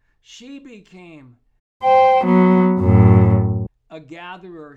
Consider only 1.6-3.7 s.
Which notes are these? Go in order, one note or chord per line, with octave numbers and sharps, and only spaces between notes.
C5 G5
F#3 B3
F#2 A2